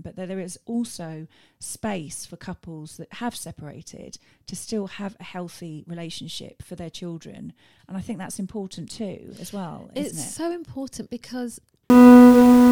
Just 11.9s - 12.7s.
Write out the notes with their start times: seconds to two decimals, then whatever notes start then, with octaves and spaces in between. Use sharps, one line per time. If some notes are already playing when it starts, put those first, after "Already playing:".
Already playing: B3
12.35 B3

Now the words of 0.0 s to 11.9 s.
But there, there is also space for couples that have separated to still have a healthy relationship for their children. And I think that's important too, as well, isn't it's it? so important because